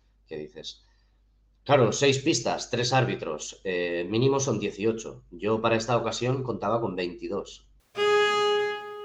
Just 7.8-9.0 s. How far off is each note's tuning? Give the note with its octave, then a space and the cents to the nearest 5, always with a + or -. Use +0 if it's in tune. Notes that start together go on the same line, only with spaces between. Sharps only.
G#4 +0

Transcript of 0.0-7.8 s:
Que dices, Claro, seis pistas, tres árbitros, eh, mínimo son 18. Yo para esta ocasión contaba con 22.